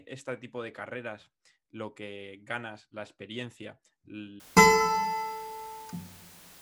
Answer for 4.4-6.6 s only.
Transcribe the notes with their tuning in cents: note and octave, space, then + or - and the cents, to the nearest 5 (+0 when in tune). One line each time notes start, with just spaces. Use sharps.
A4 +0 B5 +45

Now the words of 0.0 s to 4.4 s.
este tipo de carreras, lo que ganas, la experiencia,